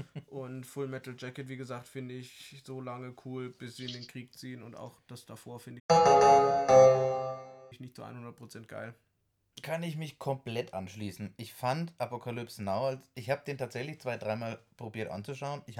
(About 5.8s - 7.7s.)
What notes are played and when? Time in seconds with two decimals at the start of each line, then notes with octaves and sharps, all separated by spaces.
5.90 E3
6.06 C#3
6.21 C#3
6.69 C3